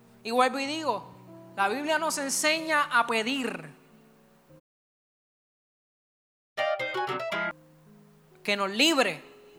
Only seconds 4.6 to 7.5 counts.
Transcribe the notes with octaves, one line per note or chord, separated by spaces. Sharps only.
D5 D#5 F5 G5
D#4 C5
F#4 G#5
D3 F#3 B3 C4
E5
F3 G#3 E4